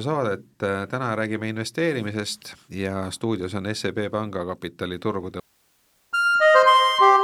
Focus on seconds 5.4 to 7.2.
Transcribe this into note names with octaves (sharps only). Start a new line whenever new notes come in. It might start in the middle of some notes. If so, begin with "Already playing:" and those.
F6
D#5
C5
C6
G4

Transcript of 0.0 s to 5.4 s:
saadet. täna räägime investeerimisest ja stuudios on SEB Panga kapitaliturgude